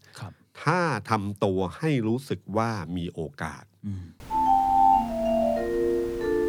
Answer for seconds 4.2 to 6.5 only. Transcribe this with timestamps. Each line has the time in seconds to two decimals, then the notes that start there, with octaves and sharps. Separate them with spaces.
4.29 A3 C4 E4 A5
4.46 G5
4.61 A5
4.78 A5
4.93 A#3 E4 F5
5.08 E5
5.26 F5
5.41 D5
5.56 A3 C4 F4 A#4
6.21 A3 D4 F4 A4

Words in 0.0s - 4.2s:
ครับถ้าทำตัวให้รู้สึกว่ามีโอกาสอืม